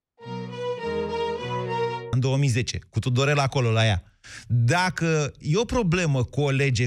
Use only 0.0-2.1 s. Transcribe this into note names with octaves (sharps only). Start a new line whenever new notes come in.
B2 F#3 A#4
B4
E2 D#3 G#3 A#4
A#4
B2 F#3 B4
A#4